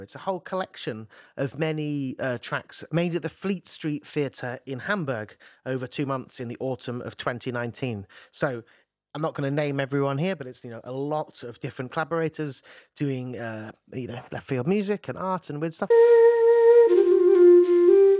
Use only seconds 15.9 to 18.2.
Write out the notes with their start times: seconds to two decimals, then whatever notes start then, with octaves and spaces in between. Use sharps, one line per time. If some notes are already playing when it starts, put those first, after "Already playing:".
Already playing: A#4
16.88 F4
16.96 G4
17.04 F4
17.12 G4
17.20 F4
17.28 G4
17.35 F4
17.63 F4
17.88 G4